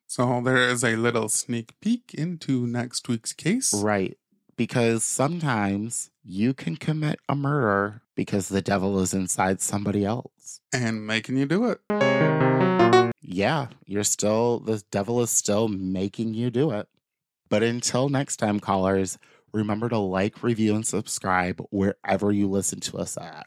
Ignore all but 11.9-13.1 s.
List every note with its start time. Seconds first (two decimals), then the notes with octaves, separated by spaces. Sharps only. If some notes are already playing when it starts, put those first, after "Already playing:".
Already playing: G#3
12.01 C3 C#5
12.21 D#3
12.40 C3
12.60 F#3
12.79 A#2 F4
12.93 F#4